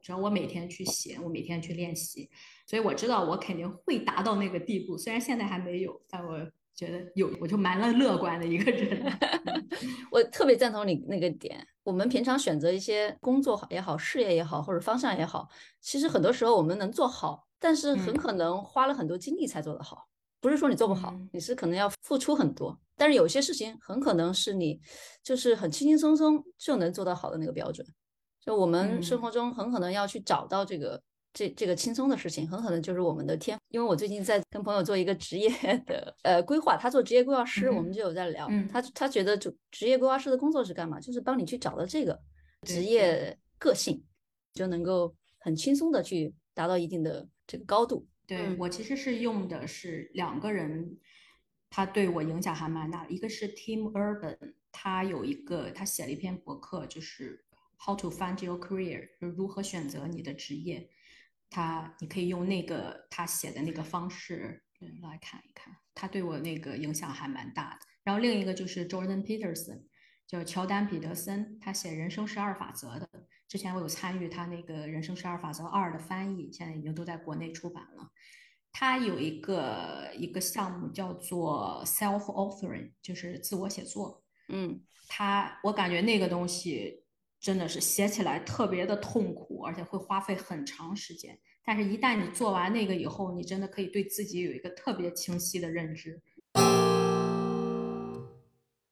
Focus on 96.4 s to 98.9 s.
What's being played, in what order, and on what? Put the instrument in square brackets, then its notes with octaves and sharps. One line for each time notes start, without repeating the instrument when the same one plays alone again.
[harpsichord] A#1 G4 A4 C5 G#5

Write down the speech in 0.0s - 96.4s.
只要我每天去写，我每天去练习，所以我知道我肯定会达到那个地步。虽然现在还没有，但我觉得有，我就蛮乐乐观的一个人。我特别赞同你那个点。我们平常选择一些工作也好，事业也好，或者方向也好，其实很多时候我们能做好，但是很可能花了很多精力才做得好。不是说你做不好，你是可能要付出很多。但是有些事情很可能是你就是很轻轻松松就能做到好的那个标准。就我们生活中很可能要去找到这个这这个轻松的事情，很可能就是我们的天。因为我最近在跟朋友做一个职业的 呃规划，他做职业规划师，我们就有在聊。他他觉得就职业规划师的工作是干嘛？就是帮你去找到这个职业个性，就能够很轻松的去达到一定的这个高度。对我其实是用的是两个人，他对我影响还蛮大的。一个是 Tim Urban，他有一个他写了一篇博客，就是。How to find your career，就是如何选择你的职业。他，你可以用那个他写的那个方式来看一看。他对我那个影响还蛮大的。然后另一个就是 Jordan Peterson，叫乔丹·彼得森，他写《人生十二法则》的。之前我有参与他那个《人生十二法则二》的翻译，现在已经都在国内出版了。他有一个一个项目叫做 Self Authoring，就是自我写作。嗯，他我感觉那个东西。真的是写起来特别的痛苦，而且会花费很长时间。但是，一旦你做完那个以后，你真的可以对自己有一个特别清晰的认知，